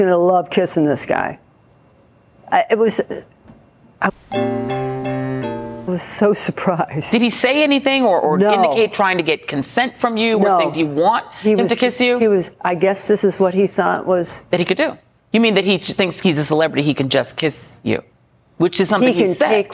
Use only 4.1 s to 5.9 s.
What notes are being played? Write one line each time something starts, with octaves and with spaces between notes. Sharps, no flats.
A#2 C4 G4 D5 G5
C3 C4 G4 D5 G5
C3 C4 G4 D5 G5
A#2 E4 G4 A#4 D5 A5